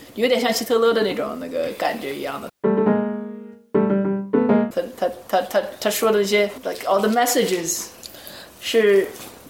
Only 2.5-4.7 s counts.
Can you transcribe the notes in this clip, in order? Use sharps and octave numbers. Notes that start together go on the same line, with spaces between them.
G3 A3
A3
G#3 A#3
G3 A3
G3
G3
A3 B3
G#3 A#3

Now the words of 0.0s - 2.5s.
有点像希特勒的那种那个感觉一样的。